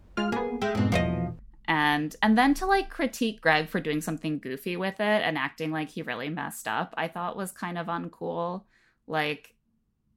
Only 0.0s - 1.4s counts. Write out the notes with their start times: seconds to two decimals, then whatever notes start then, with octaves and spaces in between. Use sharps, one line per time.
0.17 G#3 F4 F6
0.32 A#3 B3 G#4
0.62 G#3 E5 G5
0.75 F2 G#2 B2 C4
0.92 A#1 E2 B2 F3 C5 D#5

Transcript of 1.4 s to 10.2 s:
And and then to like critique greg for doing something goofy with it and acting like he really messed up i thought was kind of uncool. Like